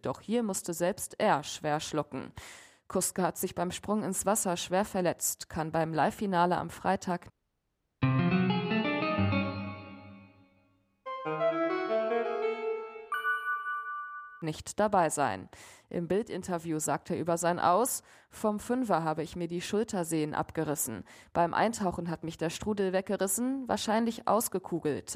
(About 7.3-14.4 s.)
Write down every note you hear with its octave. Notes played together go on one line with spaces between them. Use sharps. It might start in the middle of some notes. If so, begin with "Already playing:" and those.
C3
F3
F#3
G#4
A3
D4
D#4
G2
C#4
C5
D#3
E5
E4
F#4
A3
A#3
G#4
A4
D6 F#6